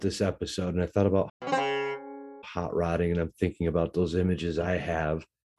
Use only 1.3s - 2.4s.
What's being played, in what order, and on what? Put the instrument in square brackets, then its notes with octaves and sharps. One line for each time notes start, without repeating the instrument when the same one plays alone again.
[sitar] B2
C#4
C4
C#3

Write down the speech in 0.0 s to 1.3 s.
this episode and I thought about